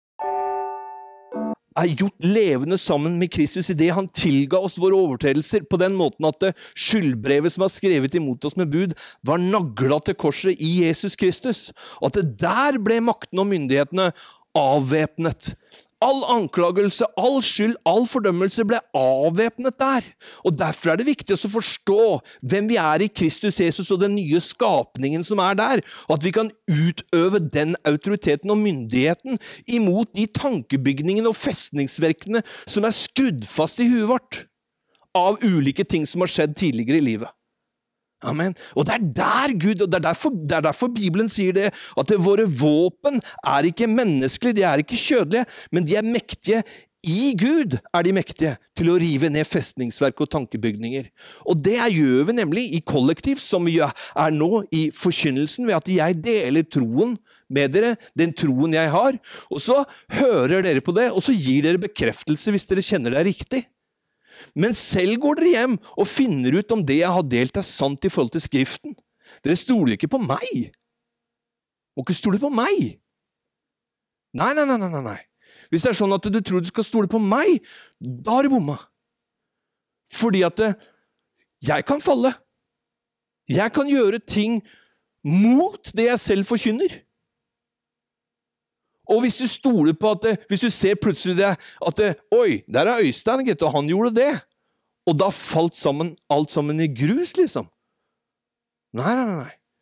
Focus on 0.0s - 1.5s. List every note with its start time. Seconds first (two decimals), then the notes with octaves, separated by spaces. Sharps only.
0.19 G4 D5 F#5 A5
1.32 A3 D4 F#4 B4